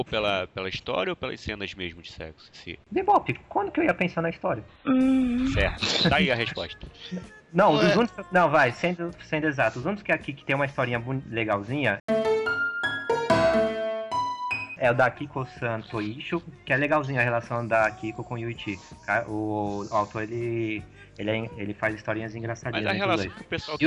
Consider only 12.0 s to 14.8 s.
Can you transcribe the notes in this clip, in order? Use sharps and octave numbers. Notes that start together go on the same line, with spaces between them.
A3
A4
F6
G#6
A#4
C2
A3
B5
D#7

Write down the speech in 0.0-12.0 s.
pela, pela história ou pelas cenas mesmo de sexo? Se... Bebop, quando que eu ia pensar na história? Certo. Tá aí a resposta. Não, os é- únicos. Não, vai, sendo, sendo exato. Os únicos que aqui que tem uma historinha legalzinha